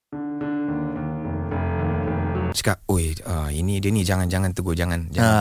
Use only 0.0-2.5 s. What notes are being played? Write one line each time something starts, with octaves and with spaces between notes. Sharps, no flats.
D3
D3
D#2
D#2
F1
F1
D#2
F1
F#3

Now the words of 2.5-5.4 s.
cakap oi uh, ini dia ni jangan jangan tegur jangan jangan Ah.